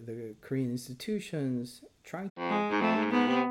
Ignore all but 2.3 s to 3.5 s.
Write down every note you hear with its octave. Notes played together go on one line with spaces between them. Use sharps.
F2
G#3
G#2
F2 A3
G#2
G#2 B3
C3